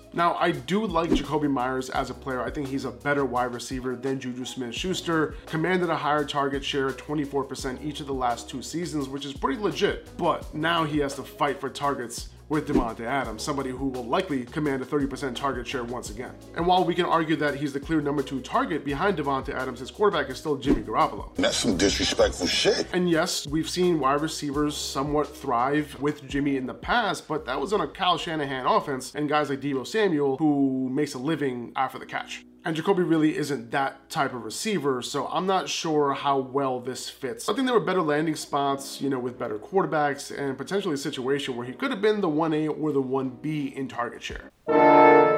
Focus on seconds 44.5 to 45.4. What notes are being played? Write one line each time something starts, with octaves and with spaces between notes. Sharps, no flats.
E2 A#2 D3 A4 A#4 D#5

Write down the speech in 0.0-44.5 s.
Now, I do like Jakobi Meyers as a player. I think he's a better wide receiver than Juju Smith Schuster. Commanded a higher target share, 24% each of the last two seasons, which is pretty legit. But now he has to fight for targets with Davante Adams, somebody who will likely command a 30% target share once again. And while we can argue that he's the clear number two target behind Davante Adams, his quarterback is still Jimmy Garoppolo. That's some disrespectful shit. And yes, we've seen wide receivers somewhat thrive with Jimmy in the past, but that was on a Kyle Shanahan offense and guys like Deebo Samuel who makes a living after the catch. And Jakobi really isn't that type of receiver, so I'm not sure how well this fits. I think there were better landing spots, you know, with better quarterbacks and potentially a situation where he could have been the 1A or the 1B in target share.